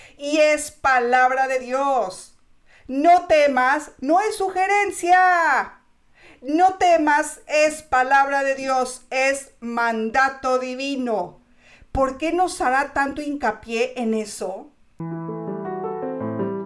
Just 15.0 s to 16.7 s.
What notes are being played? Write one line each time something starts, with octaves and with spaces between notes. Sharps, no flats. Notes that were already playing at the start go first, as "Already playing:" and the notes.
Already playing: E3
E4
A3
G3
F#4
A4
C4
A2
G3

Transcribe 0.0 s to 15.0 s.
Y es palabra de Dios. No temas, no es sugerencia. No temas es palabra de Dios, es mandato divino. ¿Por qué nos hará tanto hincapié en eso?